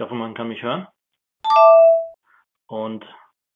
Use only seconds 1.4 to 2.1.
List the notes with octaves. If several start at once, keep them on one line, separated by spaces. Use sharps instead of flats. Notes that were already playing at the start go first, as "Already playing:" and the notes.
A5
D6
E5